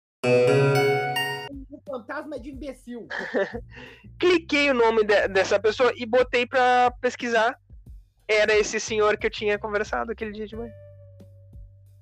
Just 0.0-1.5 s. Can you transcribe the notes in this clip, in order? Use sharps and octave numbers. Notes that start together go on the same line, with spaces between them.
B2
C#3
F#5
A#5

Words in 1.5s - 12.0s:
o, o, fantasma de imbecil. cliquei o nome de, dessa pessoa e botei pra pesquisar. Era esse senhor que eu tinha conversado aquele dia de manhã.